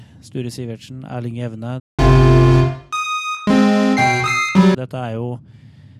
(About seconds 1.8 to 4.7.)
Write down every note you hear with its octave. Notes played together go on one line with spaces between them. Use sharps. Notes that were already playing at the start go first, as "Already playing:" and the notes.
G1 C3 F4
D#6
G#3 C4
B2 G5 C7
D#6 E6 C7
F#3 G3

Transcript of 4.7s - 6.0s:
Dette er jo